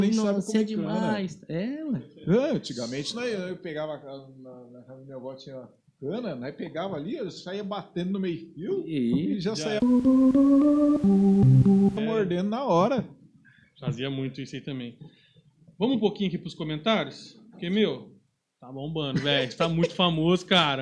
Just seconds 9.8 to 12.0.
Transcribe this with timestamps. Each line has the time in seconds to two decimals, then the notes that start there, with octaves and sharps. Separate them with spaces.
9.82 B3
10.05 C4
10.35 C#4
10.62 D4
11.04 G3
11.43 C3
11.66 G3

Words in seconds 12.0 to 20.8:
era. mordendo na hora. Fazia muito isso aí também. Vamos um pouquinho aqui pros comentários? Porque, meu, tá bombando, velho. Você tá muito famoso, cara.